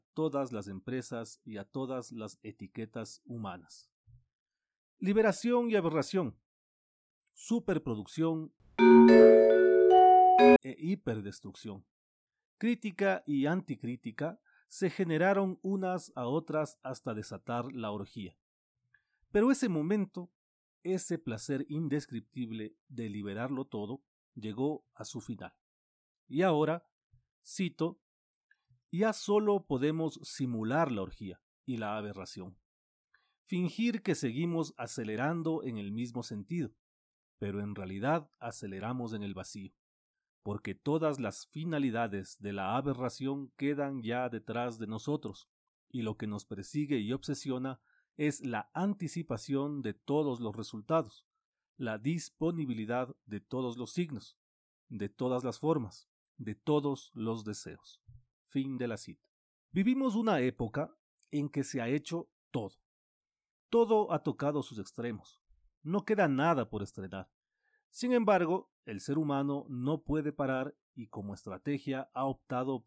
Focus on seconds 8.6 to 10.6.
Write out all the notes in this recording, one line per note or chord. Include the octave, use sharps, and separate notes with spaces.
A#3 F#4 G4
A4 C#5 E5
F#4
F#5
B3 G#4 C#5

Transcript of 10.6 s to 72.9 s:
e hiperdestrucción, crítica y anticrítica se generaron unas a otras hasta desatar la orgía. Pero ese momento ese placer indescriptible de liberarlo todo llegó a su final. Y ahora, cito, ya solo podemos simular la orgía y la aberración, fingir que seguimos acelerando en el mismo sentido, pero en realidad aceleramos en el vacío, porque todas las finalidades de la aberración quedan ya detrás de nosotros, y lo que nos persigue y obsesiona es la anticipación de todos los resultados, la disponibilidad de todos los signos, de todas las formas, de todos los deseos. Fin de la cita. Vivimos una época en que se ha hecho todo. Todo ha tocado sus extremos. No queda nada por estrenar. Sin embargo, el ser humano no puede parar y como estrategia ha optado